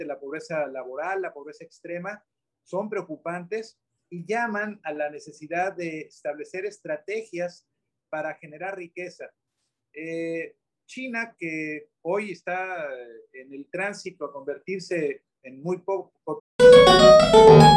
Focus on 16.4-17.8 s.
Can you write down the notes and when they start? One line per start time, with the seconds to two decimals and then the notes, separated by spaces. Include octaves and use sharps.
16.60 B4
16.73 C#5
16.87 F#4
16.99 D#5
17.20 E5
17.34 A4
17.48 D#2
17.60 G#5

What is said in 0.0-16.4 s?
la pobreza laboral, la pobreza extrema, son preocupantes y llaman a la necesidad de establecer estrategias para generar riqueza. Eh, China, que hoy está en el tránsito a convertirse en muy poco